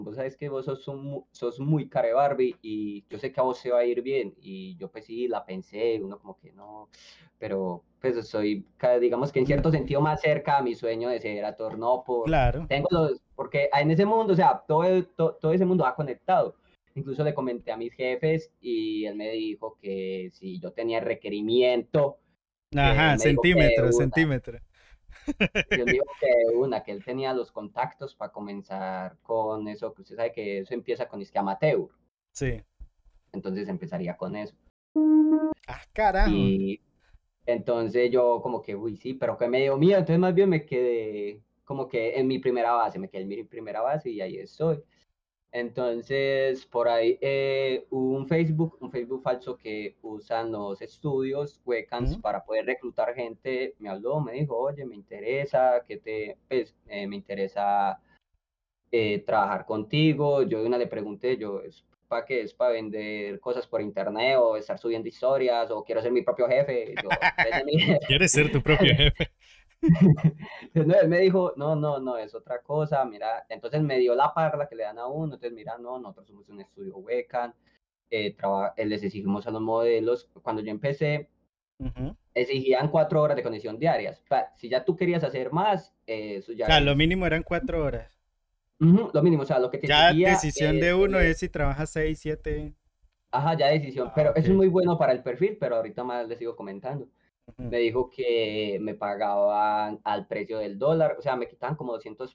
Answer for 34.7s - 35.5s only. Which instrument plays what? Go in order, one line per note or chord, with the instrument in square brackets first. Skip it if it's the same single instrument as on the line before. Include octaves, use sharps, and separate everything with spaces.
[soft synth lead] D#4
D#4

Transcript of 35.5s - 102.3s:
Ah, carajo. Y entonces yo como que, uy, sí, pero que me dio miedo, entonces más bien me quedé como que en mi primera base, me quedé en mi primera base y ahí estoy. Entonces, por ahí eh, un Facebook, un Facebook falso que usan los estudios webcams para poder reclutar gente, me habló, me dijo, oye, me interesa, que te, pues, eh, me interesa eh, trabajar contigo. Yo de una le pregunté, yo, ¿es para qué? ¿Es para vender cosas por internet o estar subiendo historias o quiero ser mi propio jefe? Yo, ¿Quieres ser tu propio jefe? No, él me dijo, no, no, no, es otra cosa, mira, entonces me dio la parla que le dan a uno, entonces mira, no, nosotros somos un estudio webcam, eh, eh, les exigimos a los modelos, cuando yo empecé, exigían cuatro horas de conexión diarias, si ya tú querías hacer más, eh, eso ya... O sea, lo mínimo eran cuatro horas. lo mínimo, o sea, lo que te Ya decisión de uno es si trabajas seis, siete... Ajá, ya decisión, pero eso es muy bueno para el perfil, pero ahorita más les sigo comentando me dijo que me pagaban al precio del dólar, o sea, me quitaban como 200